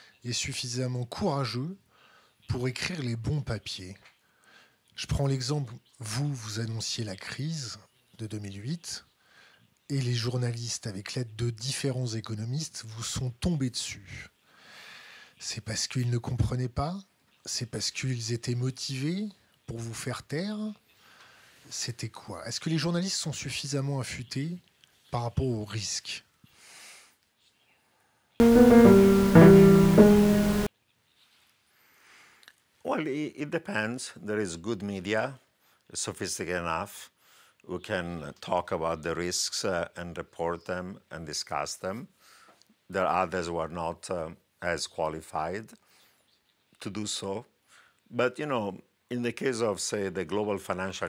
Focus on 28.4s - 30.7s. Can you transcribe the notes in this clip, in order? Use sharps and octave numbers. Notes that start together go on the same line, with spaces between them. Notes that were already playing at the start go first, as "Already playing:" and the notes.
Already playing: A#3
B3
A#3
G3
E3
G3
G#3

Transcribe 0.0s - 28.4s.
et suffisamment courageux pour écrire les bons papiers? Je prends l'exemple, vous, vous annonciez la crise de 2008 et les journalistes, avec l'aide de différents économistes, vous sont tombés dessus. C'est parce qu'ils ne comprenaient pas C'est parce qu'ils étaient motivés pour vous faire taire c'était quoi? Est-ce que les journalistes sont suffisamment affûtés par rapport aux risques?